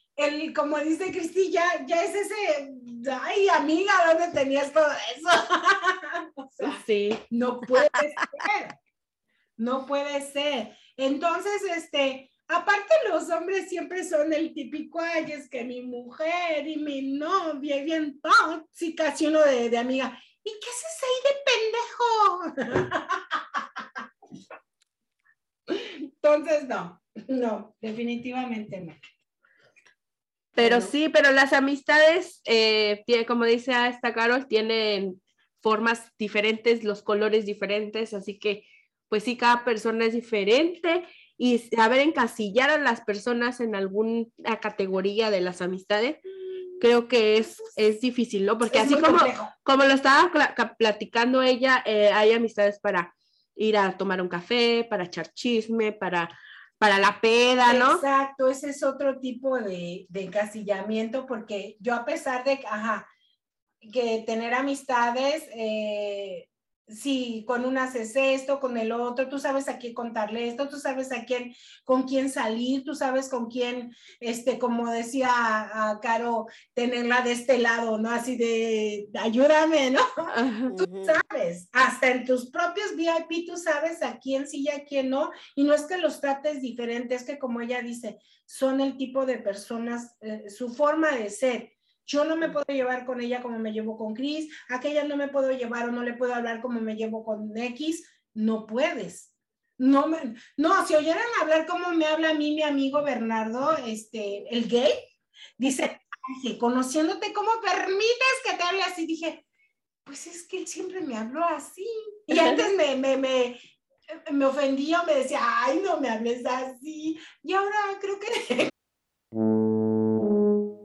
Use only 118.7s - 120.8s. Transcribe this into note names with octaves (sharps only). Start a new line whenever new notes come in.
A2
G#3